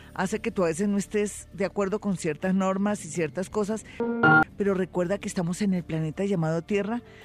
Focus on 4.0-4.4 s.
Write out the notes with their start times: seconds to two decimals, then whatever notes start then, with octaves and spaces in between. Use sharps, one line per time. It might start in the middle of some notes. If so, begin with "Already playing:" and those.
Already playing: A#3
4.23 D#3 F6